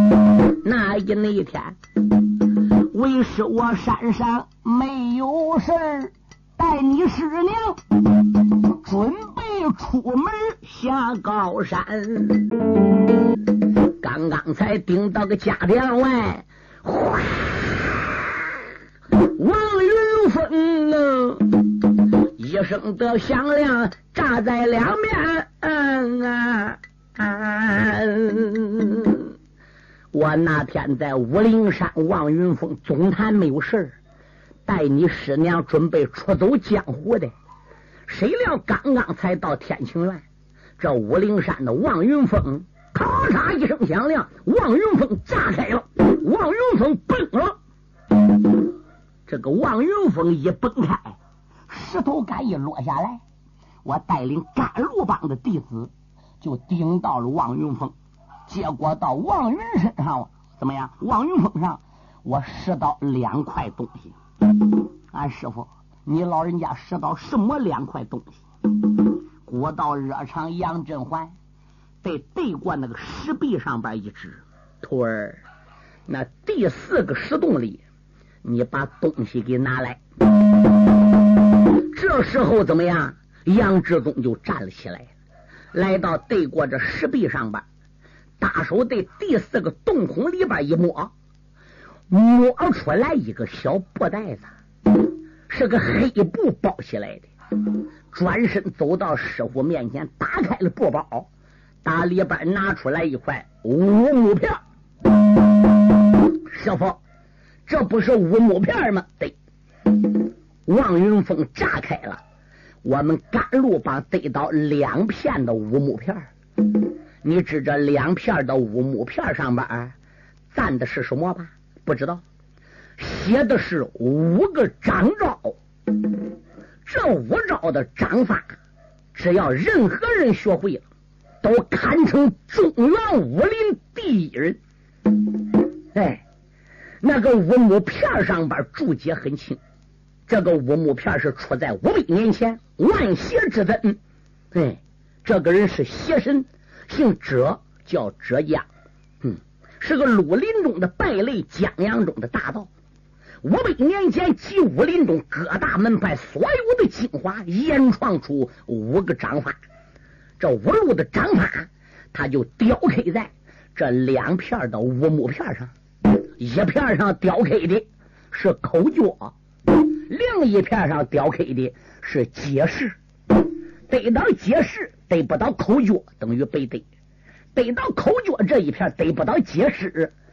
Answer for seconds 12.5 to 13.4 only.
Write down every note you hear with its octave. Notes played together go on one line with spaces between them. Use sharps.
A#3
F#2 A3
G3
F#1 A3
A#3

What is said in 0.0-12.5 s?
那一那一天，为师我山上没有事儿，带你师娘准备出门下高山。